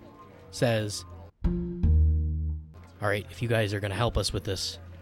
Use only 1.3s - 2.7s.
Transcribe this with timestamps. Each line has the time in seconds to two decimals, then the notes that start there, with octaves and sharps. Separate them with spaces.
1.44 F3
1.83 D#2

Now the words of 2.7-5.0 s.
"All right, if you guys are going to help us with this,